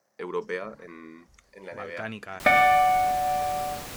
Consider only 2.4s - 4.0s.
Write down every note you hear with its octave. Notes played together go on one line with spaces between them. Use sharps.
D5 F#5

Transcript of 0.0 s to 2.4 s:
europea en, en la Balcánica, NBA.